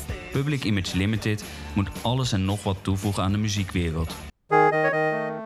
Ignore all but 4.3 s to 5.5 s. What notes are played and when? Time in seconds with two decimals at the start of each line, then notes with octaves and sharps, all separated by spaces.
4.51 D#3 G#4
4.72 D#3 D#5
4.84 C#5
4.92 D#3 D#5
5.12 A3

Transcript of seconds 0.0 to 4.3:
Public Image Limited moet alles en nog wat toevoegen aan de muziekwereld.